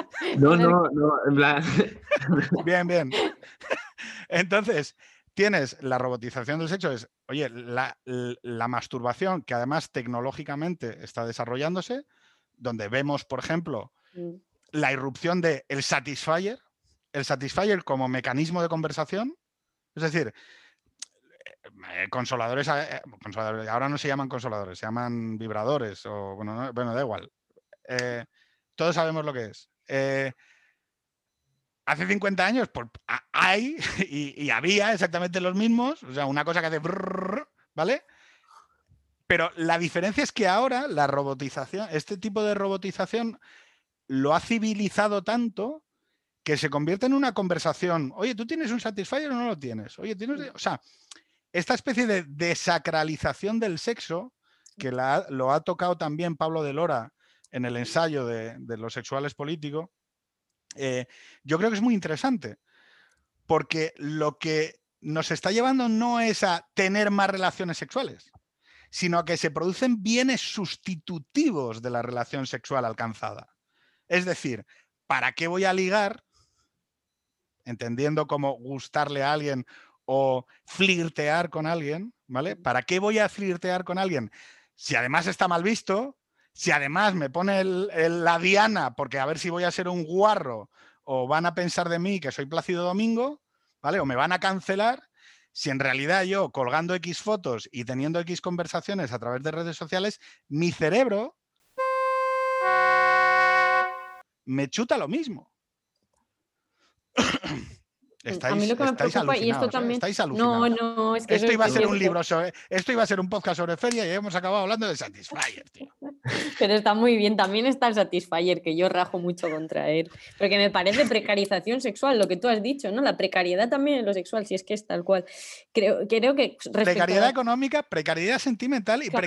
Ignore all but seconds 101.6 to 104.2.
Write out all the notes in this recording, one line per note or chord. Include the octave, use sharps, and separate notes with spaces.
C5
F#4